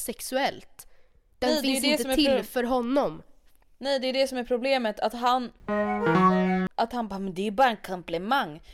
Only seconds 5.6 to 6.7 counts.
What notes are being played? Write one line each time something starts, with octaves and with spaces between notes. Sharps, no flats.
G#3 D#5
F#5
A#4
E3
F#3 C#6
D#5
F#5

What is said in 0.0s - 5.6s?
sexuellt. Den Nej, finns inte till för honom. Nej det är det som är problemet, att han,